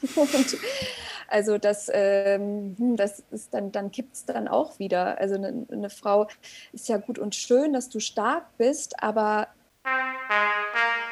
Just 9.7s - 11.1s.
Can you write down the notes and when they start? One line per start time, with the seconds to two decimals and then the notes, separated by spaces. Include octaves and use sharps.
9.86 C4
10.30 G#3
10.75 A#3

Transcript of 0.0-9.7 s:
Und also das, ähm, hm, das ist dann, dann kippt es dann auch wieder. Also eine, eine, Frau ist ja gut und schön, dass du stark bist, aber